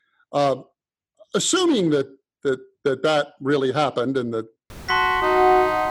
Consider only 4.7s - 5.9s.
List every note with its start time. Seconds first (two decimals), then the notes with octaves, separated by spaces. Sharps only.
4.89 F#4 A5 C6 B6
5.22 D#4 F#4 F#5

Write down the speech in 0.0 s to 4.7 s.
Uh, assuming that that that that really happened and that